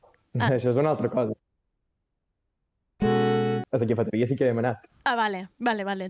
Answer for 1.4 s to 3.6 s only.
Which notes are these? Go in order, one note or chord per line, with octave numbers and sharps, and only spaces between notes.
B2 G#3 C#4 F#4 A4